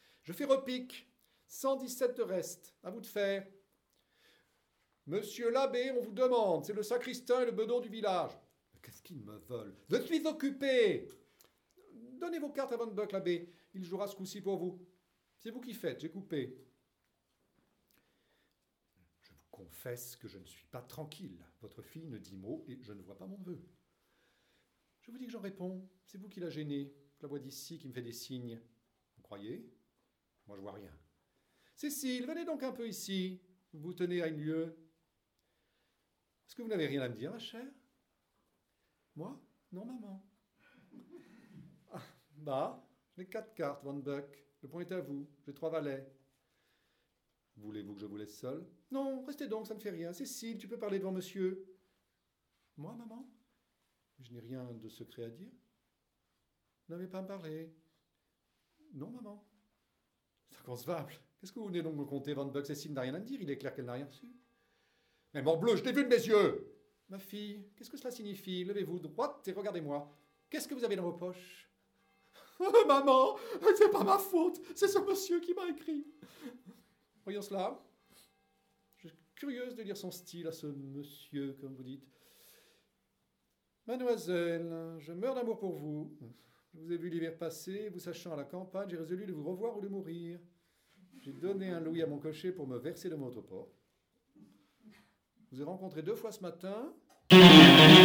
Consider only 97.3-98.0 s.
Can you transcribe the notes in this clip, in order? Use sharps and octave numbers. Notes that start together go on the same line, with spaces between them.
F#3
F3
D#3
C#3
D#3
F#3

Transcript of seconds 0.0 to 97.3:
Je fais repique. 117 de reste. À vous de faire. Monsieur l'abbé, on vous demande. C'est le sacristain et le bedon du village. Qu'est-ce qu'ils me veulent Je suis occupé. Donnez vos cartes à Van Buck, l'abbé. Il jouera ce coup-ci pour vous. C'est vous qui faites, j'ai coupé. Je vous confesse que je ne suis pas tranquille. Votre fille ne dit mot et je ne vois pas mon neveu. Je vous dis que j'en réponds. C'est vous qui l'a gêné. La voix d'ici qui me fait des signes. Vous croyez? Moi, je vois rien. Cécile, venez donc un peu ici. Vous vous tenez à une lieue. Est-ce que vous n'avez rien à me dire, ma chère? Moi? Non, maman. Ah, bah, j'ai quatre cartes, Van Buck. Le point est à vous. J'ai trois valets. Voulez-vous que je vous laisse seul Non, restez donc, ça ne fait rien. Cécile, tu peux parler devant monsieur. Moi, maman? Je n'ai rien de secret à dire. Vous n'avez pas à me parler. Non, maman. C'est inconcevable. Qu'est-ce que vous venez donc me conter, Van Buck? Cécile n'a rien à me dire. Il est clair qu'elle n'a rien reçu. Mais bleu, je l'ai vu de mes yeux Ma fille, qu'est-ce que cela signifie? Levez-vous droite et regardez-moi. Qu'est-ce que vous avez dans vos poches? Oh, Maman, c'est pas ma faute. C'est ce monsieur qui m'a écrit. Voyons cela. Je suis curieuse de lire son style à ce monsieur, comme vous dites. Mademoiselle, je meurs d'amour pour vous. Je vous ai vu l'hiver passé, vous sachant à la campagne, j'ai résolu de vous revoir ou de mourir. J'ai donné un louis à mon cocher pour me verser de mon autoport. Vous ai rencontré deux fois ce matin.